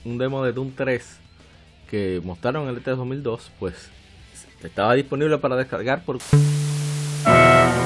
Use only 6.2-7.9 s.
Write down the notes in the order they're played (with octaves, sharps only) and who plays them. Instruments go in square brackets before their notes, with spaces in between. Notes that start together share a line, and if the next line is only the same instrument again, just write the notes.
[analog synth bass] D3
[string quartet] E2 B2 F3 [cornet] E5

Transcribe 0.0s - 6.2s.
un demo de Doom 3 que mostraron en el E3 2002, pues estaba disponible para descargar por